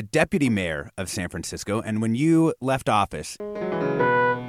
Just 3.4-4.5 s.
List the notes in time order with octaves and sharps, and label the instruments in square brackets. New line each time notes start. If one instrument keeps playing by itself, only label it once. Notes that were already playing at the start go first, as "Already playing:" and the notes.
Already playing: [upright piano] G#3
G#3
F#3
E3
C#3
[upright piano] B2 [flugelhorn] B4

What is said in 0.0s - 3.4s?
deputy mayor of San Francisco, and when you left office